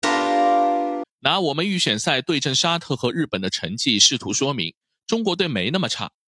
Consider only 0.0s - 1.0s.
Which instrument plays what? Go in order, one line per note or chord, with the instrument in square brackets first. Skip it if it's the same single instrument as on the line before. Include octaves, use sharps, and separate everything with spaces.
[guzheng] B3 D4 F4 G4 A#4